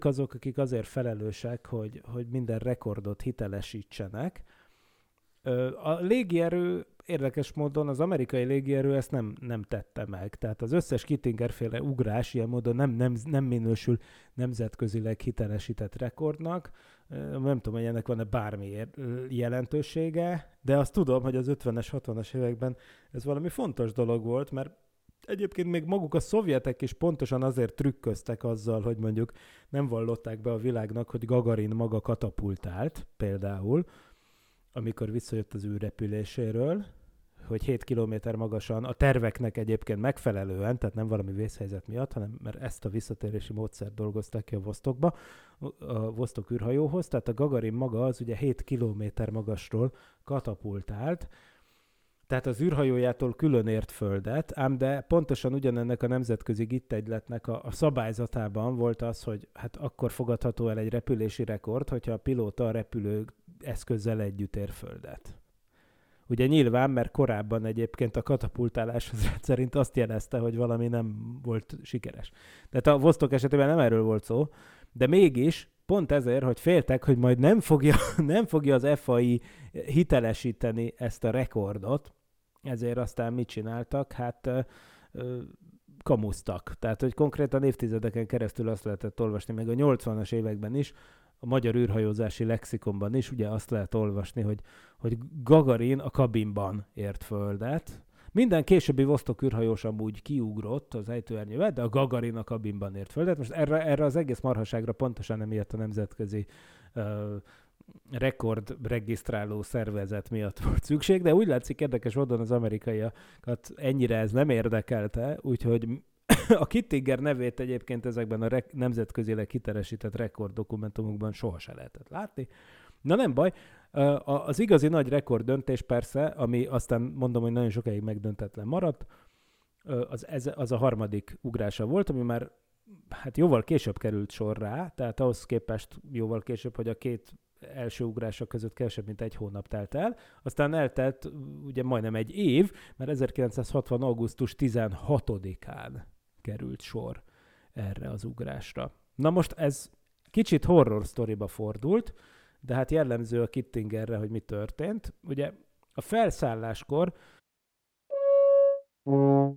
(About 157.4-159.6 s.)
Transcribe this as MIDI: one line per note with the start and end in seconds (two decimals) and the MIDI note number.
158.12 158.72 73
159.08 159.45 49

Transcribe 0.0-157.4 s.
azok, akik azért felelősek, hogy, hogy minden rekordot hitelesítsenek. A légierő érdekes módon az amerikai légierő ezt nem, nem tette meg. Tehát az összes Kittinger-féle ugrás ilyen módon nem, nem, nem minősül nemzetközileg hitelesített rekordnak. Nem tudom, hogy ennek van-e bármi jelentősége, de azt tudom, hogy az 50-es, 60-as években ez valami fontos dolog volt, mert Egyébként még maguk a szovjetek is pontosan azért trükköztek azzal, hogy mondjuk nem vallották be a világnak, hogy Gagarin maga katapultált például, amikor visszajött az űrrepüléséről, hogy 7 kilométer magasan, a terveknek egyébként megfelelően, tehát nem valami vészhelyzet miatt, hanem mert ezt a visszatérési módszert dolgozták ki a Vostokba, a Vostok űrhajóhoz, tehát a Gagarin maga az ugye 7 kilométer magasról katapultált, tehát az űrhajójától külön ért földet, ám de pontosan ugyanennek a nemzetközi gittegyletnek a, a szabályzatában volt az, hogy hát akkor fogadható el egy repülési rekord, hogyha a pilóta a repülő eszközzel együtt ér földet. Ugye nyilván, mert korábban egyébként a katapultálás szerint azt jelezte, hogy valami nem volt sikeres. Tehát a Vostok esetében nem erről volt szó, de mégis pont ezért, hogy féltek, hogy majd nem fogja, nem fogja az FAI hitelesíteni ezt a rekordot, ezért aztán mit csináltak? Hát kamusztak. Tehát, hogy konkrétan évtizedeken keresztül azt lehetett olvasni, meg a 80-as években is, a magyar űrhajózási lexikonban is ugye azt lehet olvasni, hogy, hogy Gagarin a kabinban ért földet. Minden későbbi Vostok űrhajós amúgy kiugrott az ejtőernyővel, de a Gagarin a kabinban ért földet. Most erre, erre az egész marhaságra pontosan emiatt a nemzetközi rekord regisztráló szervezet miatt volt szükség, de úgy látszik érdekes módon az amerikaiakat ennyire ez nem érdekelte, úgyhogy a Kittinger nevét egyébként ezekben a rek- nemzetközileg hitelesített rekorddokumentumokban soha se lehetett látni. Na nem baj, az igazi nagy rekord döntés persze, ami aztán mondom, hogy nagyon sokáig megdöntetlen maradt, az, ez, az a harmadik ugrása volt, ami már hát jóval később került sor rá, tehát ahhoz képest jóval később, hogy a két első ugrása között kevesebb, mint egy hónap telt el. Aztán eltelt ugye majdnem egy év, mert 1960. augusztus 16-án került sor erre az ugrásra. Na most ez kicsit horror sztoriba fordult, de hát jellemző a Kittingerre, hogy mi történt. Ugye a felszálláskor